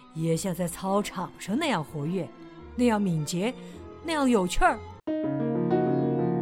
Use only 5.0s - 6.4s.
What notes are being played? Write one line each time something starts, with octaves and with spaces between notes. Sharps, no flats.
D#4
C#3
A#3
F3
D#4 F#4
C#3
A#3
F3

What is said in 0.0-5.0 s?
也像在操场上那样活跃，那样敏捷，那样有趣儿，